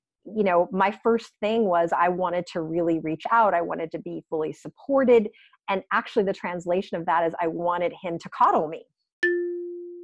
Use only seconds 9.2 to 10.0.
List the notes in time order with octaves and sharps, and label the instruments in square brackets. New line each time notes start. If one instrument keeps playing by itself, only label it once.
[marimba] F4 [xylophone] A6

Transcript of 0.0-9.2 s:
you know, my first thing was I wanted to really reach out. I wanted to be fully supported. And actually, the translation of that is I wanted him to coddle me.